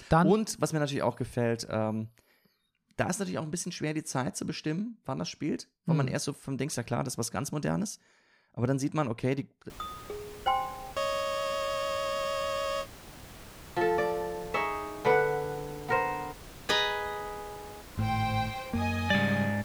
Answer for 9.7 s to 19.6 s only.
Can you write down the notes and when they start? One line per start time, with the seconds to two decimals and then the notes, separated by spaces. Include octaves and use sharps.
9.80 D#6
10.10 G#4
10.46 C5 G5 G#5 C6
10.97 C#5 D#5
13.76 F3 A4
13.98 D5
14.54 D#4 G#4 C#5 E5
15.05 D3 D4 B4 F#5
15.88 B3 A#4 C5
16.69 G#4 B4 D#5 A#5
17.98 G#1 A2 C5 G5
18.73 F#2 A#3 D#5 G#5 D#6
19.10 G#2 C#3 G3 D5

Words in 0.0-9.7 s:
Dann, Und was mir natürlich auch gefällt, ähm, da ist natürlich auch ein bisschen schwer, die Zeit zu bestimmen, wann das spielt. Weil man Mhm. erst so vom denkst, ja klar, das ist was ganz Modernes. Aber dann sieht man, okay, die,